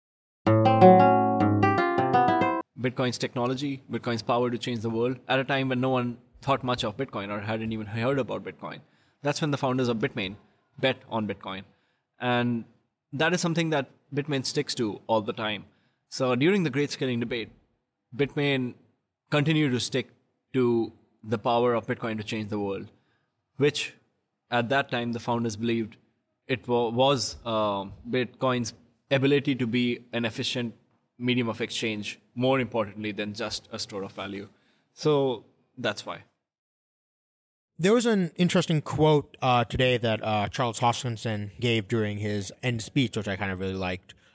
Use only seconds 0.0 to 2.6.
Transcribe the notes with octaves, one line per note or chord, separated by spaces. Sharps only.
A2
C4
F#3
C#4
G#2
G4
F4
C3
B3
E4
C5